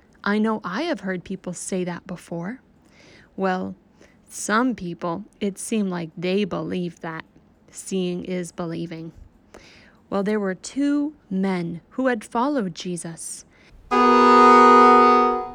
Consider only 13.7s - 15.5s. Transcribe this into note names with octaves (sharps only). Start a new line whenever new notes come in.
B3 F#4 G#4 A#4